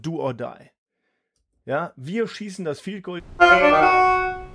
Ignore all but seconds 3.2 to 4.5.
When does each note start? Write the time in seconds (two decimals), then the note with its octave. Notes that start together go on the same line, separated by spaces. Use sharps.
3.41 F4
3.51 F#3
3.61 D4
3.72 D#3
3.82 F#4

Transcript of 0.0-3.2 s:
do or die. Ja, wir schießen das Field Goal